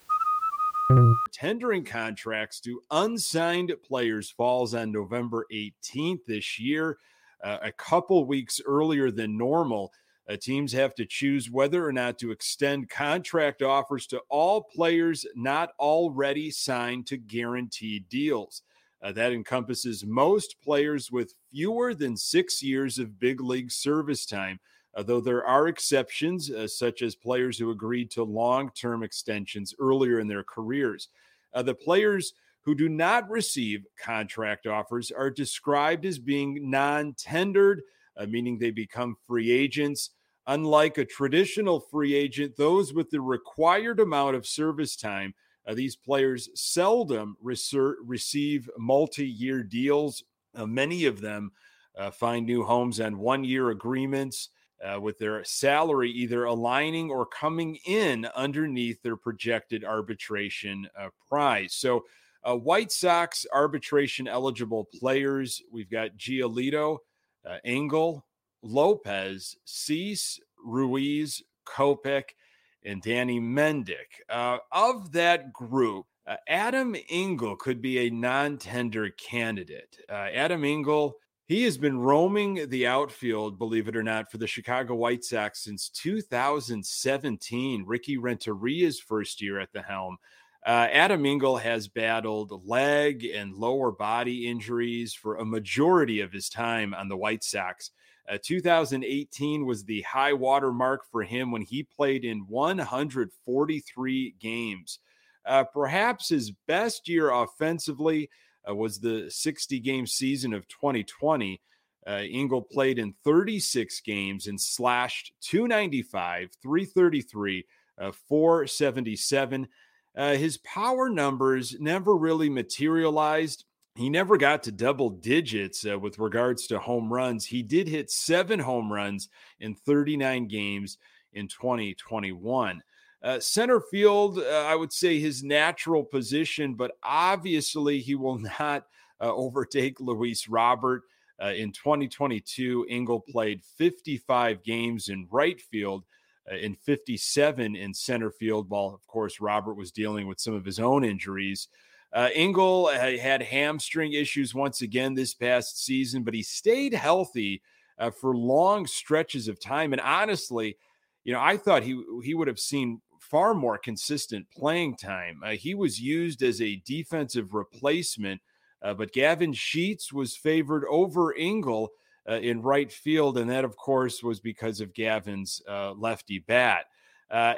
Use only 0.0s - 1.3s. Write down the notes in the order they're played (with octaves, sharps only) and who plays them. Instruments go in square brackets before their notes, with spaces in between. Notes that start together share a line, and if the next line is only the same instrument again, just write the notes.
[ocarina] D#6
E6
D#6
E6
D6
D#6
D#6
[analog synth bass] C3
B2
A#2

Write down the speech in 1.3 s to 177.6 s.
tendering contracts to unsigned players falls on November 18th this year, uh, a couple weeks earlier than normal. Uh, teams have to choose whether or not to extend contract offers to all players not already signed to guaranteed deals. Uh, that encompasses most players with fewer than six years of big league service time, though there are exceptions, uh, such as players who agreed to long term extensions earlier in their careers. Uh, the players who do not receive contract offers are described as being non tendered, uh, meaning they become free agents. Unlike a traditional free agent, those with the required amount of service time, uh, these players seldom reser- receive multi year deals. Uh, many of them uh, find new homes on one year agreements. Uh, with their salary either aligning or coming in underneath their projected arbitration uh, prize. So, uh, White Sox arbitration eligible players, we've got Giolito, Engel, Lopez, Cease, Ruiz, Kopech, and Danny Mendick. Uh, of that group, uh, Adam Engel could be a non tender candidate. Uh, Adam Engel, he has been roaming the outfield, believe it or not, for the Chicago White Sox since 2017, Ricky Renteria's first year at the helm. Uh, Adam Engel has battled leg and lower body injuries for a majority of his time on the White Sox. Uh, 2018 was the high water mark for him when he played in 143 games. Uh, perhaps his best year offensively uh, was the 60 game season of 2020. Uh, Engel played in 36 games and slashed 295, 333, uh, 477. Uh, his power numbers never really materialized he never got to double digits uh, with regards to home runs. He did hit seven home runs in 39 games in 2021. Uh, center field, uh, I would say his natural position, but obviously he will not uh, overtake Luis Robert. Uh, in 2022, Engel played 55 games in right field uh, in 57 in center field, while, of course, Robert was dealing with some of his own injuries. Uh, Engel had hamstring issues once again this past season, but he stayed healthy uh, for long stretches of time. And honestly, you know, I thought he he would have seen far more consistent playing time. Uh, he was used as a defensive replacement, uh, but Gavin Sheets was favored over Engel uh, in right field, and that, of course, was because of Gavin's uh, lefty bat. Uh,